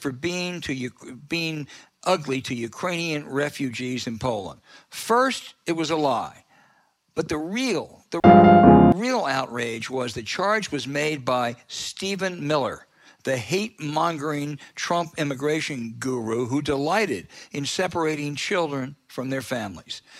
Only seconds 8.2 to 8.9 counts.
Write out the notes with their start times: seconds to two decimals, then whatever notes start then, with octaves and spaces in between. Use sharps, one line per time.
8.24 G2 F3 G#3 F5
8.44 F5
8.63 E2 C#3 F3 G#3